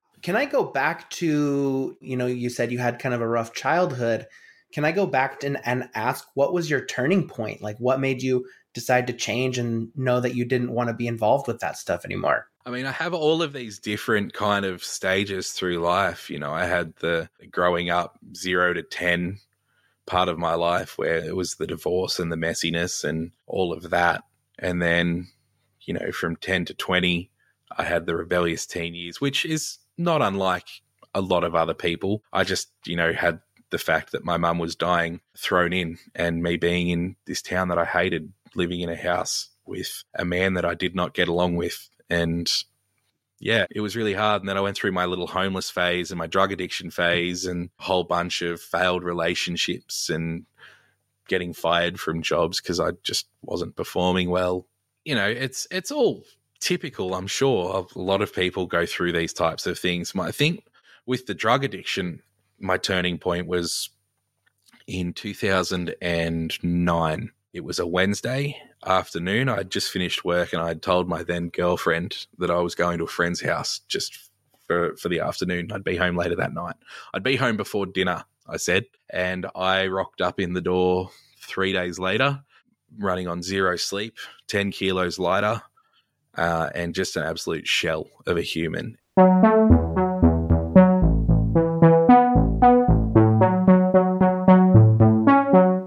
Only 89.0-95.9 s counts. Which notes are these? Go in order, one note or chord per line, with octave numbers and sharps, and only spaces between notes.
F#3
A3
E2
F#3
E2
E2
F#3
A1
A1
E3
E3
B3
A1
B3
A1
A2
F#3
F#3
F#3
F#3
F#3
A2
A2
C#4
F#3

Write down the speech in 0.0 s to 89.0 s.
Can I go back to, you know, you said you had kind of a rough childhood. Can I go back and, and ask what was your turning point? Like, what made you decide to change and know that you didn't want to be involved with that stuff anymore? I mean, I have all of these different kind of stages through life. You know, I had the growing up zero to 10 part of my life where it was the divorce and the messiness and all of that. And then, you know, from 10 to 20, I had the rebellious teen years, which is not unlike a lot of other people. I just, you know, had the fact that my mum was dying thrown in and me being in this town that I hated, living in a house with a man that I did not get along with. And yeah, it was really hard. And then I went through my little homeless phase and my drug addiction phase and a whole bunch of failed relationships and getting fired from jobs because I just wasn't performing well. You know, it's it's all typical, I'm sure, a lot of people go through these types of things. I think with the drug addiction, my turning point was in 2009. It was a Wednesday afternoon. I'd just finished work and I'd told my then girlfriend that I was going to a friend's house just for, for the afternoon. I'd be home later that night. I'd be home before dinner, I said. And I rocked up in the door three days later, running on zero sleep, 10 kilos lighter, uh, and just an absolute shell of a human.